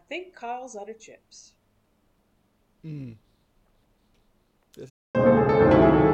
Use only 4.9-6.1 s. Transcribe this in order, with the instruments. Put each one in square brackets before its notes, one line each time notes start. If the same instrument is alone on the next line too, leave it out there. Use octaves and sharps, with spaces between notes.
[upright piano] E1 D#2 C#3 G#3 C5
A4
G#4
A4
C#2 C3 D#3 F#3 C5
E4
G#4
A4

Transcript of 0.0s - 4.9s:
think Kyle's out of chips. Hmm. This